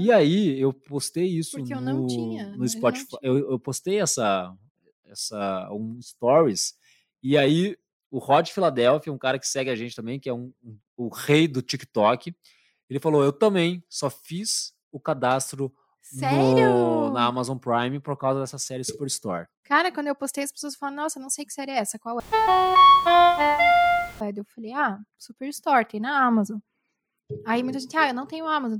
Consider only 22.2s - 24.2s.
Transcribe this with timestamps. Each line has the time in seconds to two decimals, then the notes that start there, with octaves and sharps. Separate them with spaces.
22.32 A4
22.47 F#4
22.75 C#6
23.06 F4
23.38 D4
23.59 F5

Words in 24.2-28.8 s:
é? Eu falei, ah, Superstore, tem na Amazon. Aí muita gente, ah, eu não tenho Amazon.